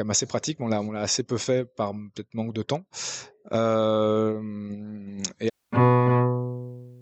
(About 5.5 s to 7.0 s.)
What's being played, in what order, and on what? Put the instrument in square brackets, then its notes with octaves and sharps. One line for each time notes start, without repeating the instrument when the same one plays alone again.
[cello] B2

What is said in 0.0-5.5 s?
quand même assez pratique. On l'a on l'a assez peu fait par peut-être manque de temps. et